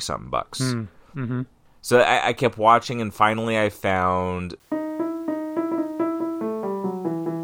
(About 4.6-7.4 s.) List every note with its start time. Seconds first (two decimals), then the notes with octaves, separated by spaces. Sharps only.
4.72 D#4
4.99 E4
5.28 D#4
5.57 E4
5.71 E4
5.78 D#4
6.00 E4
6.20 E4
6.41 A3
6.63 G3
6.84 F#3
7.05 E3
7.26 E3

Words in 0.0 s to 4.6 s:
something bucks. Mm, mm-hmm. So I, I, kept watching, and finally I found